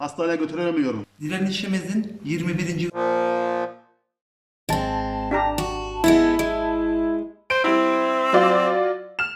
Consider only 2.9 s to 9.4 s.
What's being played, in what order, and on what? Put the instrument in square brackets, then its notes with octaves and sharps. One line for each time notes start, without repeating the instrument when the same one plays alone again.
[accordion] A#2 F3
[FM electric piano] G#1 A5 [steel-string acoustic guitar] G#3 C4
[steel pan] D4 G4 A#5
[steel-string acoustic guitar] F#4
[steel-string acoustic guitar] G#3 B3 A4 [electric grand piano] E4
[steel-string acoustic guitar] G#3
[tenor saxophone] C5 [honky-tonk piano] D7
[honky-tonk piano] G3 E4 [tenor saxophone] C4
[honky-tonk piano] F#3 F4 D5
F6 E7